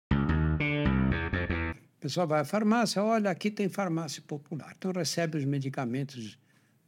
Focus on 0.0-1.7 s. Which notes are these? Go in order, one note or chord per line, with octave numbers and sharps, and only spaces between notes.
C#2
D#2
D3
C2
E2
F2
E2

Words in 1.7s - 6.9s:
O pessoal vai à farmácia, olha, aqui tem farmácia popular. Então recebe os medicamentos